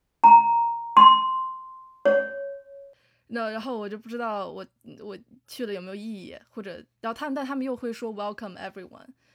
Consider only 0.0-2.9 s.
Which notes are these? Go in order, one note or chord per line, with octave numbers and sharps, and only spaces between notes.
A#5
C6
C#5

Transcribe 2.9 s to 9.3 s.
那然后我就不知道我 我去了有没有意义，或者然后他们但他们又会说 welcome everyone，